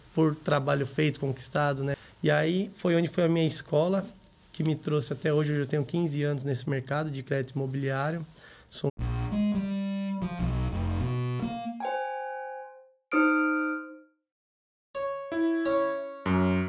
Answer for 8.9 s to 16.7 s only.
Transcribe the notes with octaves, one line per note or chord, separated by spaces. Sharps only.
A#1
G#3
G3
F3
B1
F1
B2
A#3
C5 G5 G#5
D#4 C5 D#6 F6 D7
C#5
E4
C#4 C#5
F#2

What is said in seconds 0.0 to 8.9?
por trabalho feito, conquistado, né? E aí foi onde foi a minha escola, que me trouxe até hoje. Eu tenho 15 anos nesse mercado de crédito imobiliário. Sou